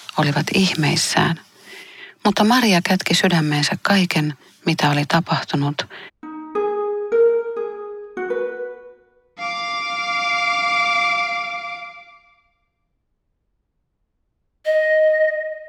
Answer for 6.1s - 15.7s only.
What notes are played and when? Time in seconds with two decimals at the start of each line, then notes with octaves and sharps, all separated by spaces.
6.23 D#4
6.55 G#4
7.12 A#4
7.56 G#4
8.17 F#4
8.30 B4
9.39 F5 D6
14.66 D#5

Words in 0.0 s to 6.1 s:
olivat ihmeissään. Mutta Maria kätki sydämeensä kaiken, mitä oli tapahtunut,